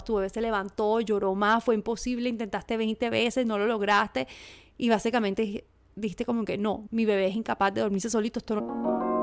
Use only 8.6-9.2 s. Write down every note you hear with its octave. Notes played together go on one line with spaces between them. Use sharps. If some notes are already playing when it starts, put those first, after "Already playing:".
Already playing: A#2 A#3
C#4
F#3 A#3 D#4
C5